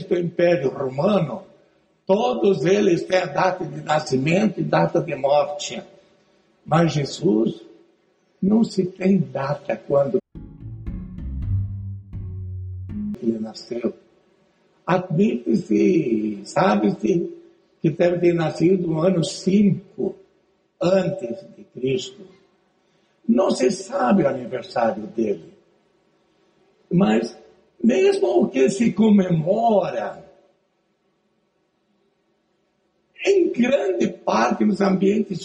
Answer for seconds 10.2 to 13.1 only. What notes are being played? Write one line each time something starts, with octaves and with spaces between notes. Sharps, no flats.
C#4
A1
F#3
C2
G2
F#2
G#3